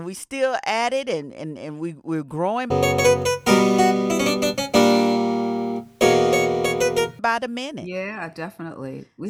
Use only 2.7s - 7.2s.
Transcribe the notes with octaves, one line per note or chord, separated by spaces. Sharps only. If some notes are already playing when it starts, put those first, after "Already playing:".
Already playing: F#2 C#3 F#3 B3
C#5
C#5
B4
B4
B2 G3 B3 A#4
F#4
E4
C#4
D4
D4
C#4
A#2 G3 A#3 D4
E2 B2 A#3 C#5
C#5
C#5
B4
A#4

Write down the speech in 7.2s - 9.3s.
by the minute. Yeah, definitely. We